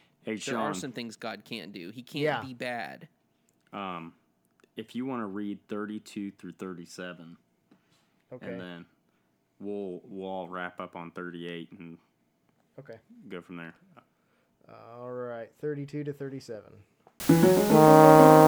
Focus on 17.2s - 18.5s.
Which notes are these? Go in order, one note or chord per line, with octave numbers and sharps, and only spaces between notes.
E3
F#3
G#3
D#3 A3
C#4
C#4
C4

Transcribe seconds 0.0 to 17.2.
Hey, There are some things God can't do. He can't Yeah. be bad. Um, if you want to read 32 through 37 okay and then we'll we'll all wrap up on 38 and okay go from there All right, 32 to 37.